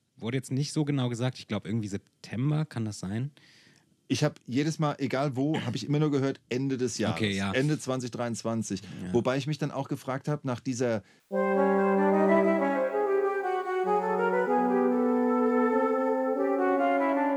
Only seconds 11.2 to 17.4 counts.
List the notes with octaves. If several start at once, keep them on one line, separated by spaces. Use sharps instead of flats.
G3 C5
C#4 C#5
C5
D4 D5
D#4 D#5
E4 E5
E4 E5
C#4 C#5
C5
G#4
G4
G4
F#4
F#4
F#3 G#4
A4
A#4
B4
B3 G#4
G4
A4
C4
C#4 G4
F#4
F4
E4
D4